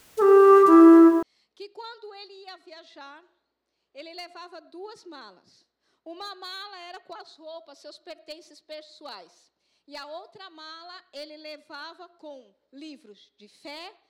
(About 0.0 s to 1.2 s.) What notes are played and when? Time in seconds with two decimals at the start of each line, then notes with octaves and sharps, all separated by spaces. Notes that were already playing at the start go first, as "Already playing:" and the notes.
0.18 A4
0.22 G4
0.67 E4